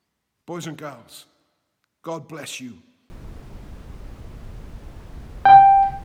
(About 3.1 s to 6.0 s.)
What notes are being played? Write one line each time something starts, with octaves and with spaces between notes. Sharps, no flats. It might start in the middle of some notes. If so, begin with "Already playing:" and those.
G5